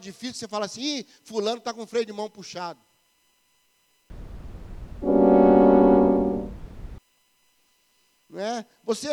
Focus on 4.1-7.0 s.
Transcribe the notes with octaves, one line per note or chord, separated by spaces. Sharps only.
G3 A#3 B3 C#4 D4 F#4